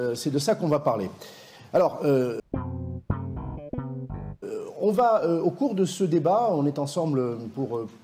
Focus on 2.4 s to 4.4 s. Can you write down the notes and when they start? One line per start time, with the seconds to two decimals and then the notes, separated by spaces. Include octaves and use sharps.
2.54 F2 B2 C4
3.09 F#2 C3 A3
3.36 F#1 C2 B2 D#3
3.57 D3
3.73 C3 B3
4.09 G1 E2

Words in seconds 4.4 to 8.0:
on va, au cours de ce débat, on est ensemble pour